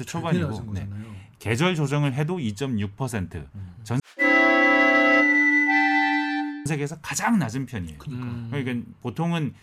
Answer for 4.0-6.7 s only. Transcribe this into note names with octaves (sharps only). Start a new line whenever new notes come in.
C4 D4 E4 C#5 B6
G5 A5